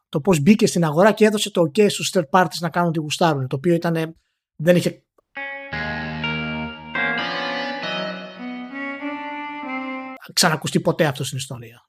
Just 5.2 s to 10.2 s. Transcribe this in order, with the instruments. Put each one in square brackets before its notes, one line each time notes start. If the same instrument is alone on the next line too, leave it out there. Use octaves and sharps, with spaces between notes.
[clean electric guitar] C#4
[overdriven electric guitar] D#2 [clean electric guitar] G#3
[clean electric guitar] A#4
[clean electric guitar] E2 A#3 [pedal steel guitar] C#4 C5
[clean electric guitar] F3 [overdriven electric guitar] B3 B5 [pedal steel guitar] C#4 D4
[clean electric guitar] E3 [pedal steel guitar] F#3 [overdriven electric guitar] D#5
[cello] B3
C#4
D4
C4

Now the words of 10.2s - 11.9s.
ξανακουστεί ποτέ αυτό στην ιστορία.